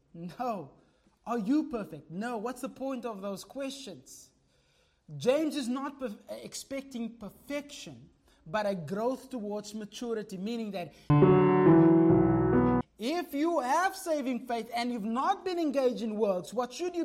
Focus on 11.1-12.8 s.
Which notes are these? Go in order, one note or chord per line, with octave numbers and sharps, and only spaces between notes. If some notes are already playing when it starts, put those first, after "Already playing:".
Already playing: D3
F#3
E3
B1
B3